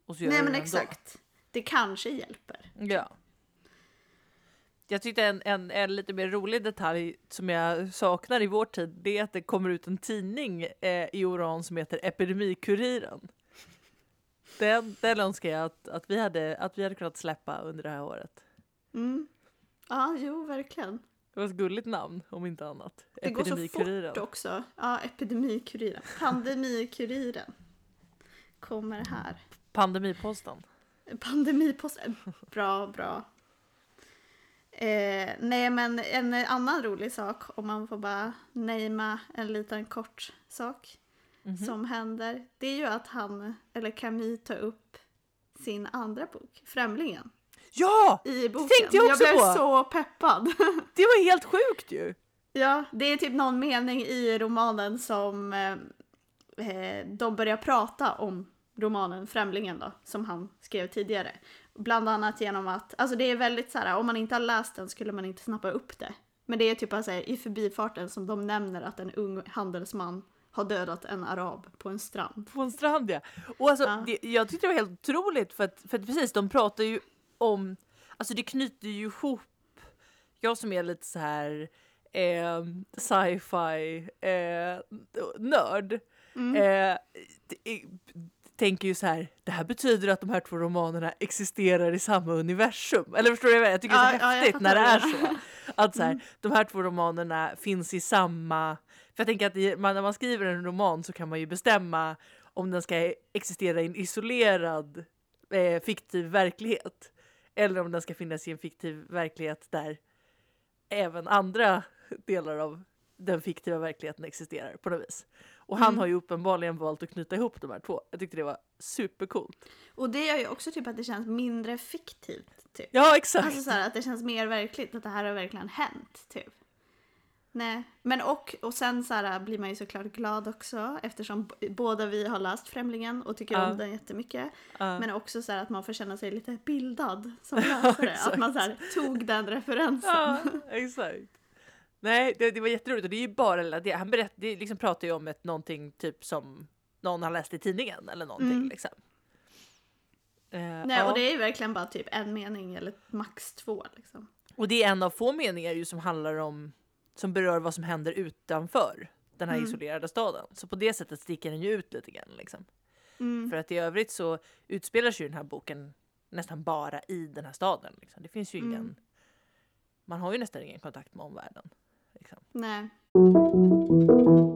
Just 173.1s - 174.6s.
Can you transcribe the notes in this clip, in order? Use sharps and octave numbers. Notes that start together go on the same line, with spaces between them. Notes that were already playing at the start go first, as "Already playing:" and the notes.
F#3
E4
F#3
E4
E3
B3 E4
E3